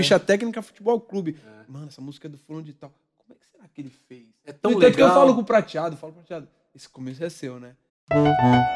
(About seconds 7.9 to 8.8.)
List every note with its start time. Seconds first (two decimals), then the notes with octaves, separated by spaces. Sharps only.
8.11 D3 E5
8.25 F#5
8.39 B2 A5
8.53 F#5